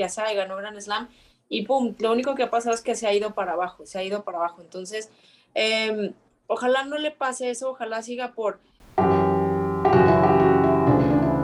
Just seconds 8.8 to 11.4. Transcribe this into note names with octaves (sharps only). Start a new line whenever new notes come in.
F#2 E3 G4
G4
F#2 C#3 E3 F#4
E4
G4
F#4
E4
D2 C#3 E3 D4
D4
E4